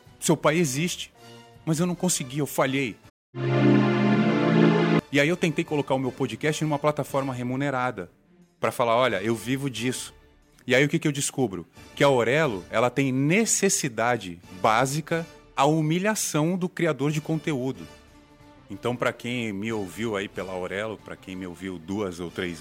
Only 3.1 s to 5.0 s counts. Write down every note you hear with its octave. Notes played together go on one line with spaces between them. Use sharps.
C3 G#3 D4 F4
E3 A3 D4
G#4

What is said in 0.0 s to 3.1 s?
seu pai existe. Mas eu não consegui, eu falhei.